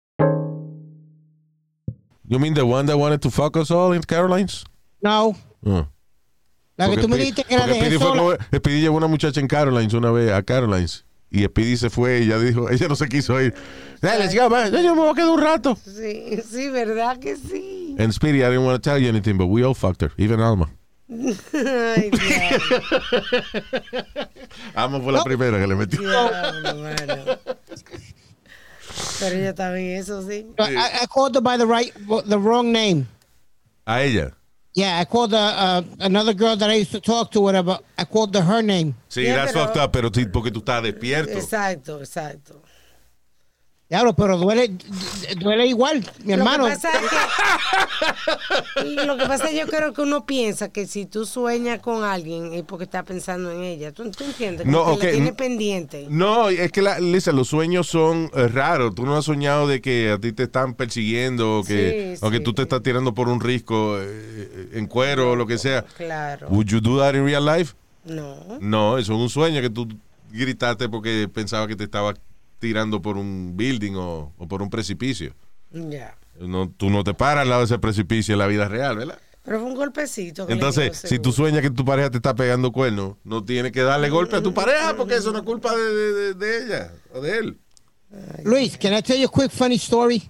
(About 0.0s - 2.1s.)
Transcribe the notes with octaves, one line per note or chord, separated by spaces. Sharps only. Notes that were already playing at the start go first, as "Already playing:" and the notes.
D#3 C#4 G#4 A4 C5 C#5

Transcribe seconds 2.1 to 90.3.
You mean the one that wanted to fuck us all in Carolines? No. Oh. La que Porque tú me dijiste que era de Speedy eso. fue Speedy llevó una muchacha en Carolines una vez a Carolines. Y Speedy se fue y ella dijo, ella no se quiso ir. Dale. Yo me voy a quedar un rato. Sí, sí, ¿verdad que sí? And Speedy, I didn't want to tell you anything, but we all fucked her, even Alma. Ay, Amo fue la primera que le metió. diablo, mano. Pero ella también, eso sí. I, I called her by the right, the wrong name. A ella. Yeah, I called uh, uh, another girl that I used to talk to. Whatever. I called her, her name. Sí, Yeah, that's pero- fucked up, pero sí, porque tú estás despierto. Exacto, exacto. Diablo, pero duele, duele igual, mi hermano. Lo que pasa es que, lo que pasa es que yo creo que uno piensa que si tú sueñas con alguien es porque estás pensando en ella. ¿Tú, tú entiendes? Como No, que ok. la tiene pendiente. No, es que la, Lisa, los sueños son eh, raros. Tú no has soñado de que a ti te están persiguiendo o que, Sí, o que tú te estás tirando por un risco eh, en cuero o lo que sea. Claro. Would you do that in real life? No. No, eso es un sueño que tú gritaste porque pensaba que te estaba tirando por un building o, o por un precipicio. Ya. No, tú no te paras al lado de ese precipicio en la vida real, ¿verdad? Pero fue un golpecito. Entonces, si tú sueñas que tu pareja te está pegando cuernos, no tienes que darle golpe a tu pareja porque eso no es culpa de, de- de- de ella o de él. Luis, can I tell you a quick funny story?